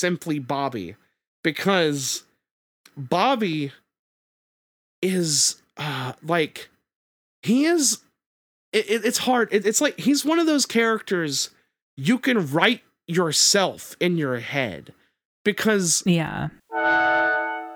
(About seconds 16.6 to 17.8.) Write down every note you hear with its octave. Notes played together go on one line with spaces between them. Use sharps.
E4 A4 D#5 F#5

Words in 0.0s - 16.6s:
simply bobby because bobby is uh like he is it, it- it's hard it, it's like he's one of those characters you can write yourself in your head because yeah.